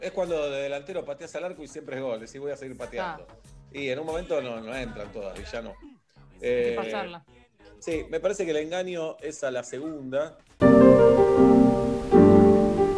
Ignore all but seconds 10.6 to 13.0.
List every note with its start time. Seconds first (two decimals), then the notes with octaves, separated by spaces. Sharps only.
10.61 C3 G3 A#3 D5
10.81 C5
10.98 A#4
11.17 G4
11.37 C3 G3 A#3
12.11 G2 F3 A3 G4
12.78 G4